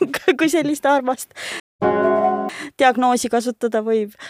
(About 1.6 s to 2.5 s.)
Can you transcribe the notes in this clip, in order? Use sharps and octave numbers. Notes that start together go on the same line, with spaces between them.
G#3 C#4 F#4 D#5
E5
E5
F#5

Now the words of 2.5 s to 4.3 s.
diagnoosi kasutada võib,